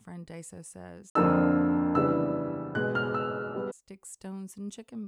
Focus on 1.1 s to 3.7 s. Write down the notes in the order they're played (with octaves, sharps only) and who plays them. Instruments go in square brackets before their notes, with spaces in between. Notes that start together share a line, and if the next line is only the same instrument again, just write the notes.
[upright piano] F2 D3 F3 A#3 D4 E6
C#3 E3 G3 B3 D4 E6
B2 G#3 B3 F#6
F6
E6
G3 B3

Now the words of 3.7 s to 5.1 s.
sticks, stones, and chicken